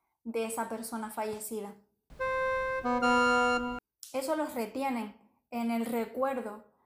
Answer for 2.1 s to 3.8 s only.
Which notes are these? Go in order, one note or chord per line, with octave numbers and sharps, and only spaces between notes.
C5
B3
B3 F6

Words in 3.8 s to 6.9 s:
Eso los retienen en el recuerdo